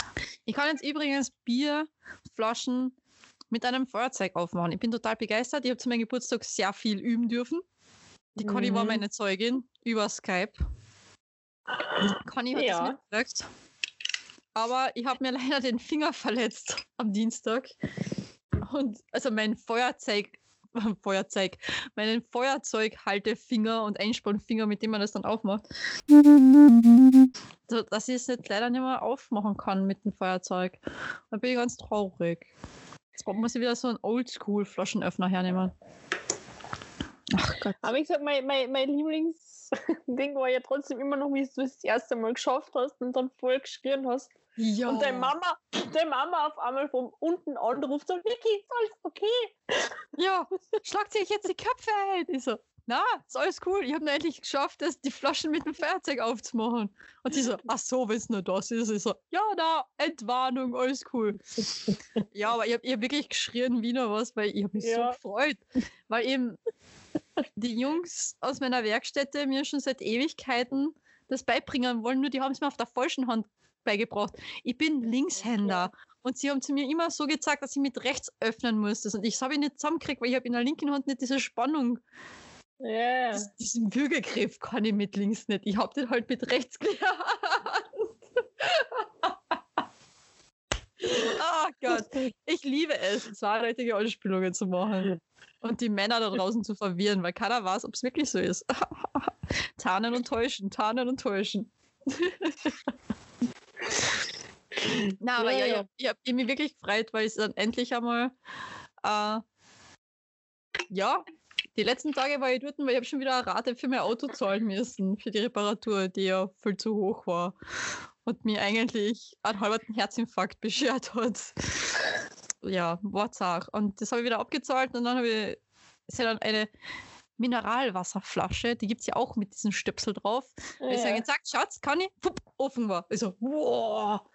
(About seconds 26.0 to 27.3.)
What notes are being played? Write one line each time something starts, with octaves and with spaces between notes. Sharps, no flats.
D4
D4
C4
D4
A#3
A#3
C4
C4